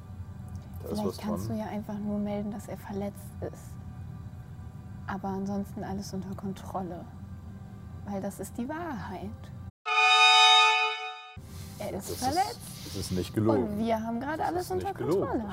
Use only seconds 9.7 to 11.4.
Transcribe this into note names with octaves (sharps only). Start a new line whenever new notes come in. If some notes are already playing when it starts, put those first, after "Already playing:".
A4 F#5 D#6